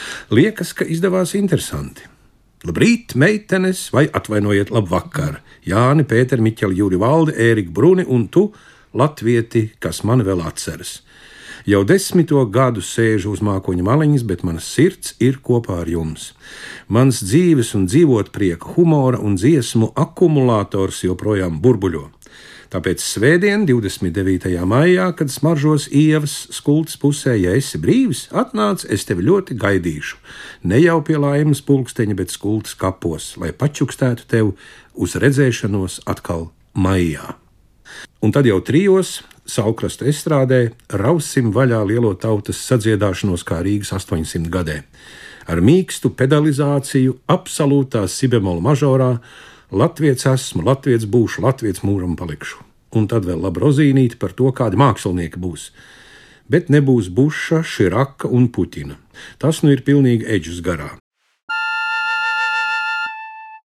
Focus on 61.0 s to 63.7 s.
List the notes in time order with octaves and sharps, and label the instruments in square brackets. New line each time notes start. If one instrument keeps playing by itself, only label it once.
[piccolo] A5 [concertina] F6